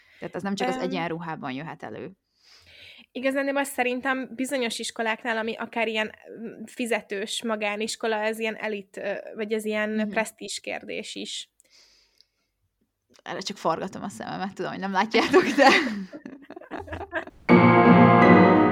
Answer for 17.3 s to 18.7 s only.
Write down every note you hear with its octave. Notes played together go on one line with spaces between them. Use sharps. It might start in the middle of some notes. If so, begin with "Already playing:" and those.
A#2 F3 A#3 C#7
A#2 F3 A#3
G#2 F#3 B3 D#4 B6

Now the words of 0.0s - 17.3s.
Tehát az nem csak az egyenruhában jöhet elő. Igazán azt szerintem bizonyos iskoláknál, ami akár ilyen mm, fizetős magániskola, ez ilyen elit, vagy ez ilyen mm-hmm. presztízs kérdés is. Erre csak forgatom a szememet, tudom, hogy nem látjátok, de...